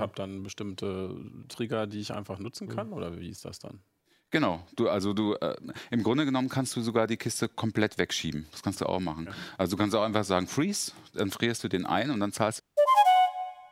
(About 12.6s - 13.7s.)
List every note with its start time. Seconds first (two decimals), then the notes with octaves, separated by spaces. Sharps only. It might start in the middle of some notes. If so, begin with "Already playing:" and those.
12.77 D5
12.87 C6
12.96 G#5
13.05 F#5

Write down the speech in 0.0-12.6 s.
habe dann bestimmte Trigger, die ich einfach nutzen kann, oder wie ist das dann? Genau, du, also du, äh, im Grunde genommen kannst du sogar die Kiste komplett wegschieben. Das kannst du auch machen. Ja. Also du kannst auch einfach sagen, freeze, dann frierst du den ein und dann zahlst